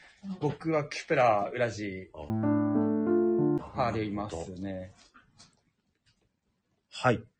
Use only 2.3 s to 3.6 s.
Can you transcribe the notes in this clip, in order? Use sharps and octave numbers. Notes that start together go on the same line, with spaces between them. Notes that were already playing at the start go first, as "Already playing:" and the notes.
Already playing: A2
D4
A3
F4
D3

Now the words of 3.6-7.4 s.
あありますねはい。